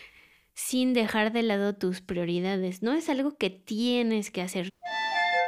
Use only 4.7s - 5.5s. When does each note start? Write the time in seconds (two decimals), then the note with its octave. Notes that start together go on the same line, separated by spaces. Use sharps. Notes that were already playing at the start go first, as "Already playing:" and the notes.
4.81 F5
4.88 E5 A5
5.09 G5
5.14 F5
5.32 C5